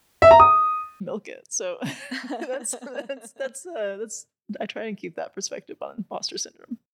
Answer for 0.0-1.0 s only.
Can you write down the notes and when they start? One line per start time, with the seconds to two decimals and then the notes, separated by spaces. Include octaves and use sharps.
0.22 E5
0.31 A#5
0.40 D#6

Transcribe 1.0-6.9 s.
milk it. So that's that's that's uh, that's I try and keep that perspective on imposter syndrome.